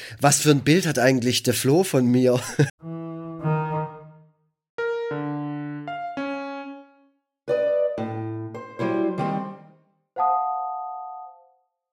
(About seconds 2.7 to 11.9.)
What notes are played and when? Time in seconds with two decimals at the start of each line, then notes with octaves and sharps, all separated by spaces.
2.82 E3
3.41 D#3
4.78 A#4
5.11 D3
5.88 F5
6.17 C#4
7.48 B4 D5 D#5
7.98 A2
8.55 C5
8.79 F#3 G3 E4 C5
9.18 D#3 G3 C4
10.16 C5 F5 F#5 A5 D#6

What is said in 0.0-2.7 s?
was für ein Bild hat eigentlich der Flo von mir.